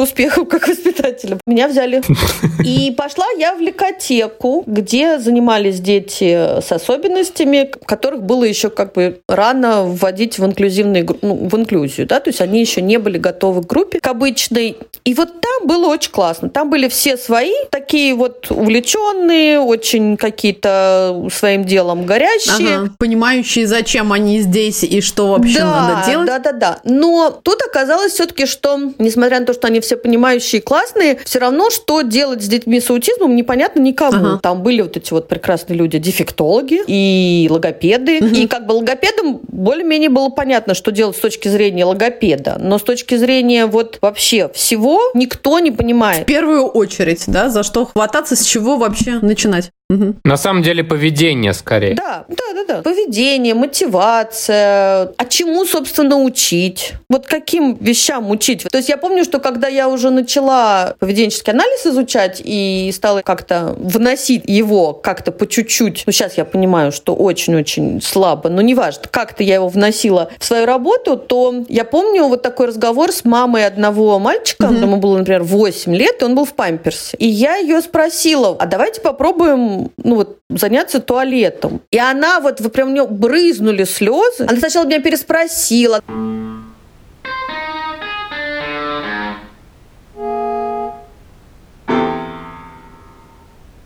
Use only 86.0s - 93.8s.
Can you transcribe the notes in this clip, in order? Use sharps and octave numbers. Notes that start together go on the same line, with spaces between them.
A2
C5
D#4
G#4
D4
D3
G#2
A#3 G#4
E2 C3 A4 G5